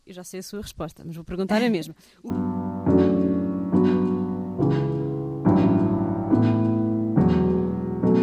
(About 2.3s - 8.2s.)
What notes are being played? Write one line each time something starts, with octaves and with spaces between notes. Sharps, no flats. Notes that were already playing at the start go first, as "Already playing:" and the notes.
Already playing: G2 F#3 B3
F#2 E3 A3 D4 F#4
G2 F#3 B3 F#4
C#2 C#3 E3
A1 G2 F#3 C#4 E4
A2 E3 B3 E4
E1 E2 B2 F#3
B2 F#3 A3 C#4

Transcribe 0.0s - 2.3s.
eu já sei a sua resposta, mas vou perguntar a mesma. O